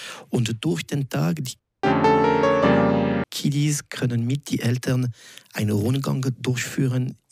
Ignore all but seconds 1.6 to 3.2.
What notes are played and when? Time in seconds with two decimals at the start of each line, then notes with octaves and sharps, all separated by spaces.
1.83 F2 D3 A3 C#4 G4
2.04 A4
2.24 A#4
2.43 C#5
2.62 F2 C#3 G3 A#3 D5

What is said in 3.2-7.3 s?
Kiddies können mit den Eltern einen Rundgang durchführen